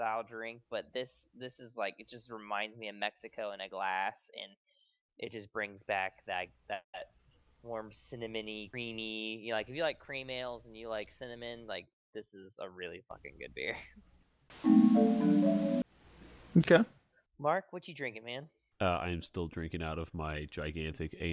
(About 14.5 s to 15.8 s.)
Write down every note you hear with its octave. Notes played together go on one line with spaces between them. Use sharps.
F#3 G#3 A3 B3 C4 D#4
A4 D5 F5
F3 G3 G#3 D4
C#5 E5
B3